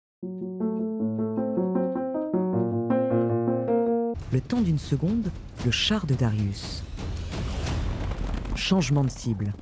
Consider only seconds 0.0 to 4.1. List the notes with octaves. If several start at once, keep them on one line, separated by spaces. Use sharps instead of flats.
F#3
F#3
A3
A3
A2
A3
C4
F#3
C4
C4
D#4
F#3
A#2
A#2
C4
A#2
A#2
C4
A#3
A#3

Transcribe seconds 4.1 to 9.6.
le temps d'une seconde, le char de Darius. Changement de cible.